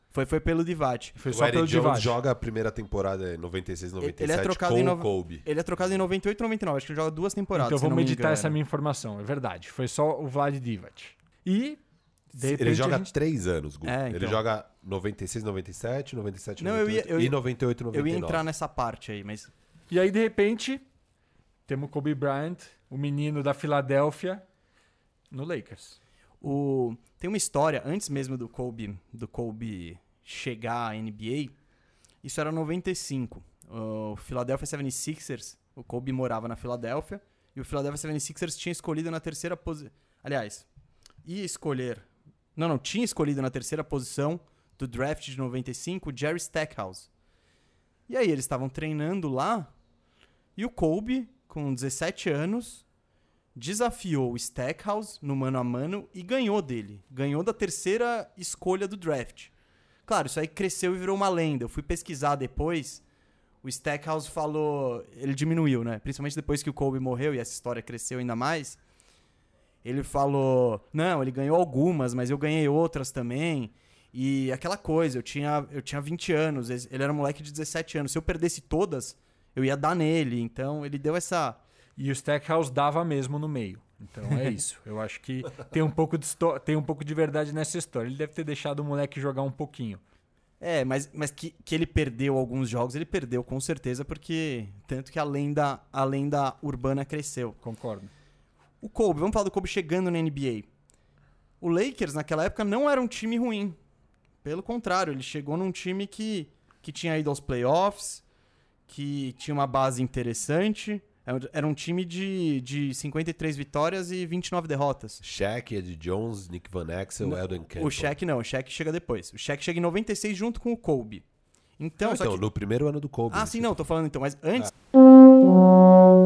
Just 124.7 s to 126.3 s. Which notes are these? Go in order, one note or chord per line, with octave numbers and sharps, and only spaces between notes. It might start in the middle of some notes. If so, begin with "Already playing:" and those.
C4
F#3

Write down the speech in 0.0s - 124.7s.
Foi, foi pelo Divat. Foi só o Eric pelo Jones Divat. joga a primeira temporada em 96, 97 ele é trocado com em no... o Kobe. Ele é trocado em 98 e 99. Acho que ele joga duas temporadas. Então vamos meditar essa minha informação. É verdade. Foi só o Vlad Divat. E... Repente, ele joga gente... três anos, Gu. É, então. Ele joga 96, 97, 97, Não, 98 eu ia, eu e 98, 99. Eu ia entrar nessa parte aí, mas... E aí, de repente, temos Kobe Bryant, o menino da Filadélfia, no Lakers. O... Tem uma história, antes mesmo do Kobe, do Kobe chegar à NBA, isso era 95. o Philadelphia 76ers, o Kobe morava na Filadélfia, e o Philadelphia 76ers tinha escolhido na terceira posição. Aliás, ia escolher. Não, não, tinha escolhido na terceira posição do draft de 95 Jerry Stackhouse. E aí eles estavam treinando lá, e o Kobe, com 17 anos, desafiou o Stackhouse no mano a mano e ganhou dele. Ganhou da terceira escolha do draft. Claro, isso aí cresceu e virou uma lenda. Eu fui pesquisar depois. O Stackhouse falou. Ele diminuiu, né? Principalmente depois que o Kobe morreu e essa história cresceu ainda mais. Ele falou: Não, ele ganhou algumas, mas eu ganhei outras também. E aquela coisa, eu tinha, eu tinha 20 anos, ele era um moleque de 17 anos. Se eu perdesse todas, eu ia dar nele. Então ele deu essa. E o Stackhouse dava mesmo no meio. Então é isso. Eu acho que tem um pouco de, tem um pouco de verdade nessa história. Ele deve ter deixado o moleque jogar um pouquinho. É, mas, mas que, que ele perdeu alguns jogos, ele perdeu com certeza, porque tanto que a lenda, a lenda urbana cresceu. Concordo. O Kobe, vamos falar do Kobe chegando na NBA. O Lakers, naquela época, não era um time ruim. Pelo contrário, ele chegou num time que, que tinha ido aos playoffs, que tinha uma base interessante. Era um time de, de 53 vitórias e 29 derrotas. Shaq, Ed Jones, Nick Van Exel, Eldon Campbell. O Shaq não, o Shaq chega depois. O Shaq chega em 96 junto com o Kobe. Então, então que... no primeiro ano do Kobe. Ah, sim, não, tô falando então. Mas antes